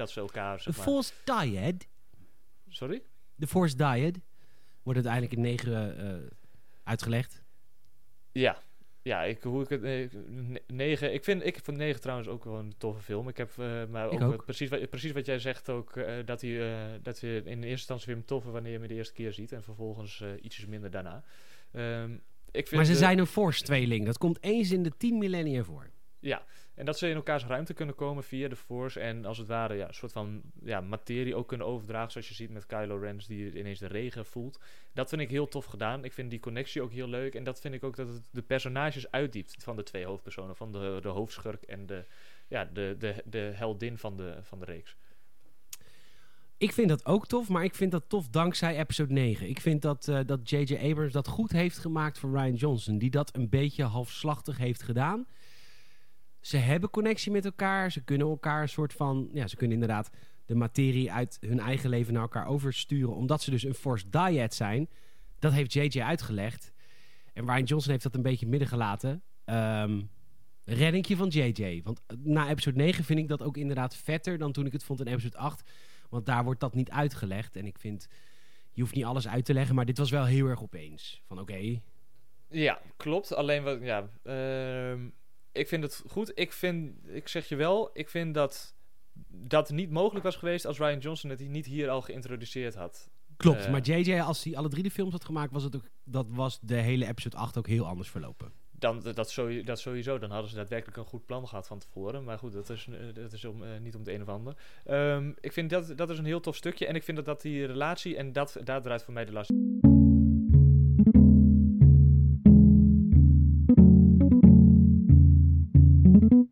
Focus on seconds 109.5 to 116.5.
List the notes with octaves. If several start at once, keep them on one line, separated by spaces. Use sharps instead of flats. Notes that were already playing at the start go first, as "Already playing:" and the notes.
Already playing: G#3 B3
D#2 C#3 A3 C#4
D#2 C#3
G#3
A3
D#2 C#3 G#3 B3
D#2 C#3
D#2 C#3 E3 G#3
D#2 C#3
B3
E2 C#3 F#3 A3
C#4
B3
E2 C#3 F#3 A3
E2 C#3
E2 C#3
F#3
G#3
A3
B3